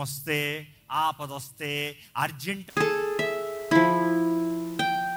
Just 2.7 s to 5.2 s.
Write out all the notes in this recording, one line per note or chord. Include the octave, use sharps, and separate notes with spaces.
G#4 A4
E5
F3 E4
G5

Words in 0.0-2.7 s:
వస్తే ఆపద వస్తే అర్జెంట్